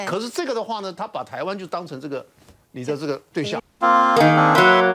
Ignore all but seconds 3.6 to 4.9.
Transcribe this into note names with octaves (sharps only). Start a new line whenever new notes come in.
A#3 C4 F4
D#3 A#3 G#4
C4 D4 G#4
F#3 A#3 B4 E5 C6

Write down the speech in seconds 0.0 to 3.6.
可是这个的话呢，他把台湾就当成这个你的这个对象。